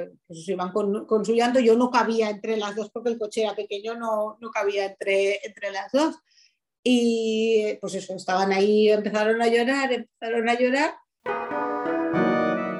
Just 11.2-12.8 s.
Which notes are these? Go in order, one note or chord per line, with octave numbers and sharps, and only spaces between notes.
A#3 G#4 B4
B3 D4
E4 B4
D#3 F#3 A#3 D5 D#5 F#5
E5